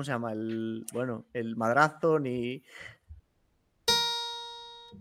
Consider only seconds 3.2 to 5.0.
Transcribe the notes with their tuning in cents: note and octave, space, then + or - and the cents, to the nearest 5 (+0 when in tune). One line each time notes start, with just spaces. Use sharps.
A#4 +15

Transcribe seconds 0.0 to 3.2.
se llama? El, bueno, el madrazo, ni,